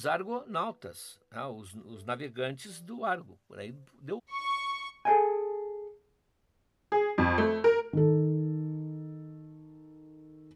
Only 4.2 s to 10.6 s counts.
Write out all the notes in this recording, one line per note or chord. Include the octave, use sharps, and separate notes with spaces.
C#6
G#4 A4 B4 D#5 G5 G#5
G#4
F2
A3
A#4
D#3 A4